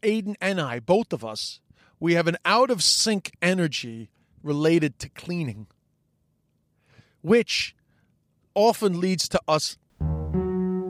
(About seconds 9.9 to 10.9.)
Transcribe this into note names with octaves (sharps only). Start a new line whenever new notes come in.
D#2
F#3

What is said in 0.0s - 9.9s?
Aiden and I, both of us. We have an out of sync energy related to cleaning which often leads to us